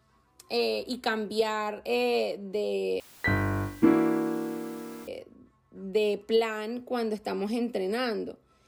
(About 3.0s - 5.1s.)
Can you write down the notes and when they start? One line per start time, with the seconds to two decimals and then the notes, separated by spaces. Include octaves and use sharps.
3.24 G1 G6 B6
3.82 E3 A#3 D4 E4 F#4